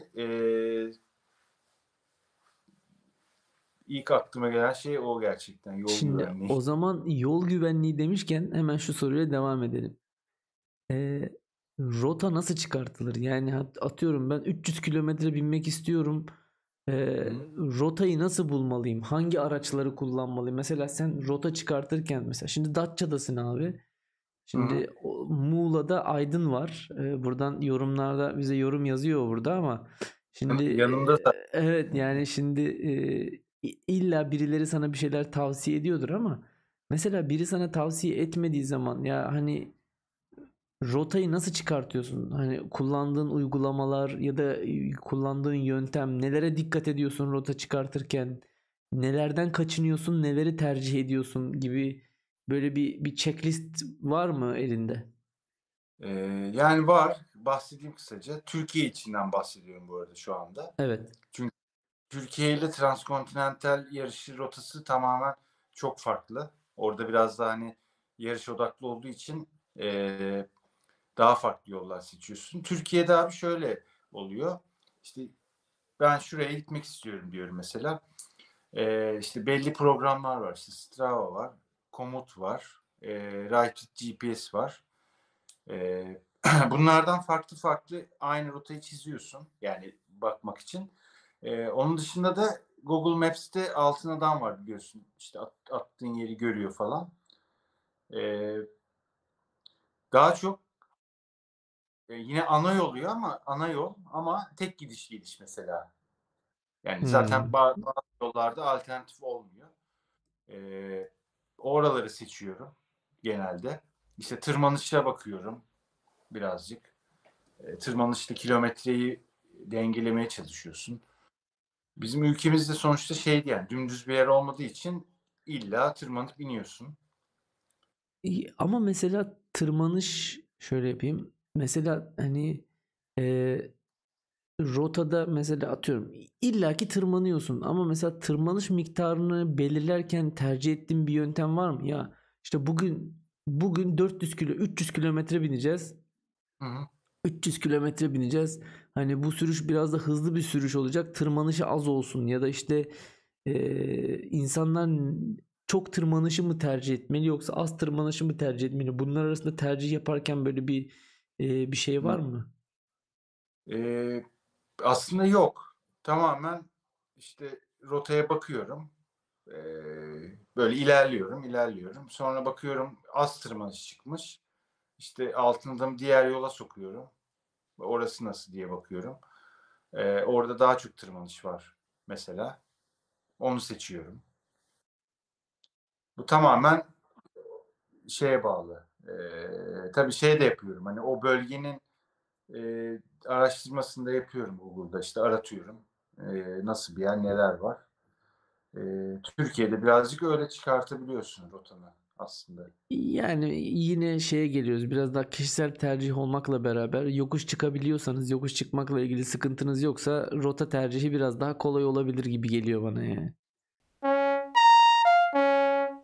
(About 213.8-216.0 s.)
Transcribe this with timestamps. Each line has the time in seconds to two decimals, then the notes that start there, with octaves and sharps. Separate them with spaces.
214.03 C#4
214.56 A#5
215.05 F5
215.34 C#4